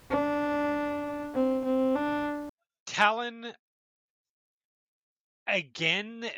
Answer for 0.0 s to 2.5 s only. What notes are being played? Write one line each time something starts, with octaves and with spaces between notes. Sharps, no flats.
D4
C4
C4
D4